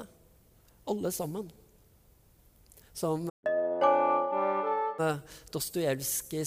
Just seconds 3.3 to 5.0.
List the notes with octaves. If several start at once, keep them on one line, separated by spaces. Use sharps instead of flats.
F2 D#5
D4 C#5 G#5 D6
G3 D4
A4